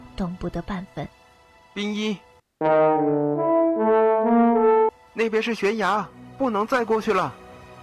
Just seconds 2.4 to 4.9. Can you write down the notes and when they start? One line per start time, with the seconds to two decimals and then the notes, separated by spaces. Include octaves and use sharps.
2.61 D#3
2.95 D3
3.36 E4
3.77 A3
4.24 A#3
4.54 A4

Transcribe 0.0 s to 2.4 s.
动不得半分。冰一，